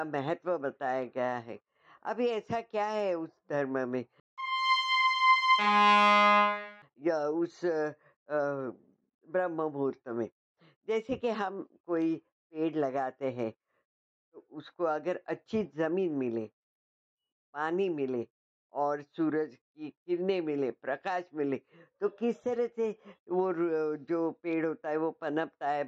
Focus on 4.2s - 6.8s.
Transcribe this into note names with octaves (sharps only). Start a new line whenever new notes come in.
C6
G#3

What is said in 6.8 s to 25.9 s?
या उस ब्रह्म मुहूर्त में? जैसे कि हम कोई पेड़ लगाते हैं तो उसको अगर अच्छी ज़मीन मिले, पानी मिले और सूरज की किरणें मिले, प्रकाश मिले तो किस तरह से वो जो पेड़ होता है वो पनपता है,